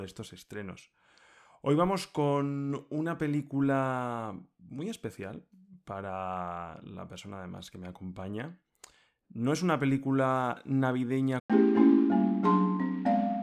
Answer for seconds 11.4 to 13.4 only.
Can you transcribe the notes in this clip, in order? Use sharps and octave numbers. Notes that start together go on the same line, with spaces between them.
A3 B3 C#4 E4 G4 G#4
A3 A#3 C#4 E4 F4
G3 A#3
F#3 D4 G#4 A5 C6
C4
G#3 B3 C4 D5 F5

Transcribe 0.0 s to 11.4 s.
de estos estrenos. Hoy vamos con una película muy especial para la persona además que me acompaña. No es una película navideña,